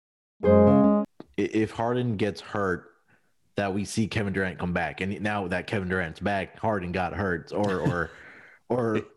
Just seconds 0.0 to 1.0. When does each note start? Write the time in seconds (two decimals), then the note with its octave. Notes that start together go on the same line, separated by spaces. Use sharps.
0.43 F#2 G#3 G#4 C5
0.67 C#3
0.83 C#4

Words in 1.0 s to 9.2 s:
if Harden gets hurt, that we see Kevin Durant come back. And now that Kevin Durant's back, Harden got hurt, or or or